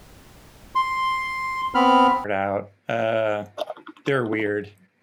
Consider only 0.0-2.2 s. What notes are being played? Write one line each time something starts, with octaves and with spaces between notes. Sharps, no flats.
C6
B3 C4 B5 F6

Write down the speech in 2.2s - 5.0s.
it out. Uh, they're weird.